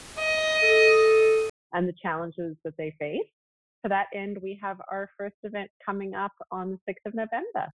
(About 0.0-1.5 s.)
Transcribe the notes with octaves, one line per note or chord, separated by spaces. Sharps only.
D#5
A4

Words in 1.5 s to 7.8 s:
and the challenges that they face to that end, we have our first event coming up on the 6th of November.